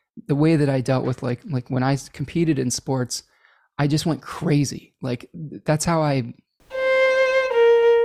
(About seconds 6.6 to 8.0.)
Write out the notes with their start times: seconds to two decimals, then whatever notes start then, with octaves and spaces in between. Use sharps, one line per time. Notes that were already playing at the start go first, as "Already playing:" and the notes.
6.75 C5
7.53 A#4